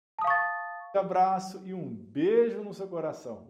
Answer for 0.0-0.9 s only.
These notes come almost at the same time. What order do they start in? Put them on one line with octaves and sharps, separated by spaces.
A5 D#6 F5 C#6 A6